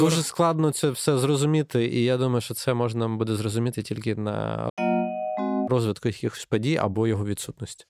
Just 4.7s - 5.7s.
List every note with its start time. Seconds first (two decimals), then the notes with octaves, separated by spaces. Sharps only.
4.78 F#3 A#3 F4 D#5 F#5
5.37 G#3 C4 F#4